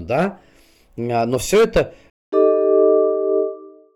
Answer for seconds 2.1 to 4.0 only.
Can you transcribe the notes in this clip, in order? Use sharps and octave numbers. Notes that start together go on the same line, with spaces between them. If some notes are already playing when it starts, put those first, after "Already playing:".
D#4 G4 A4 D#5 D6